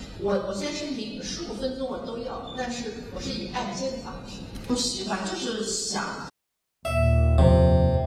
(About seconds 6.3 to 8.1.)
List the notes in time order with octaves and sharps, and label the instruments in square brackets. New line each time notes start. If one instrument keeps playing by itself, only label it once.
[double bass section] D#2 A#2 [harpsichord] E5
[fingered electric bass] F2 F3 [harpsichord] C3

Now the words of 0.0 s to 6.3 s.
我我先声明，十五分钟我都要，但是我是以按键法，不喜欢就是想